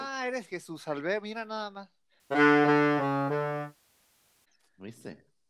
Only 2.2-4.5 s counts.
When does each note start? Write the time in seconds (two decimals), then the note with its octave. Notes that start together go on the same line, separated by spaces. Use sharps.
2.29 C#3
2.35 D3
2.66 D3
2.98 C#3
3.30 D3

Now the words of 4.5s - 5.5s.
¿Viste?